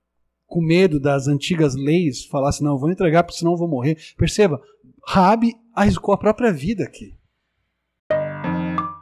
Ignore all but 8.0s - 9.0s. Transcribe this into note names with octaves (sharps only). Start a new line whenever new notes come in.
G1 D#5
F2 D#3
D6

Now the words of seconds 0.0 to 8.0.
com medo das antigas leis, falasse, não, vou entregar porque senão vou morrer. Perceba, Rabi arriscou a própria vida aqui.